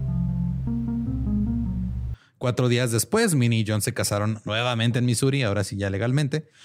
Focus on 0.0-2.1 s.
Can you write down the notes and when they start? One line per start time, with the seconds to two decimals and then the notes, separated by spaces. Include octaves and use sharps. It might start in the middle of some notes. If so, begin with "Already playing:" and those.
Already playing: C2 C3
0.08 F3
0.29 F3
0.67 A#3
0.88 A#3
1.06 C2 A#2 C4
1.26 G#3
1.47 A#3
1.66 F#3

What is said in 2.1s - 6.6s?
Cuatro días después, Minnie y John se casaron nuevamente en Missouri, ahora sí ya legalmente,